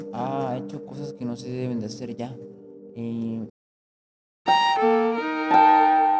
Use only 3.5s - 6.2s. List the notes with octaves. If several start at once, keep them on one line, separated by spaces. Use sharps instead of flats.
G5 A#5
A#3 A4
D#4 A#4
G5 A5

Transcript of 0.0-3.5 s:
ha hecho cosas que no se deben de hacer ya. Y